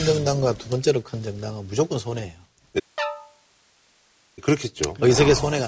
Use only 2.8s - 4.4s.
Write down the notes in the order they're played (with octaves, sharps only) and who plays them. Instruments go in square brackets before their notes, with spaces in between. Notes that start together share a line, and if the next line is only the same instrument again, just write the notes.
[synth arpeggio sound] D5 A5 A#5 D#6 E6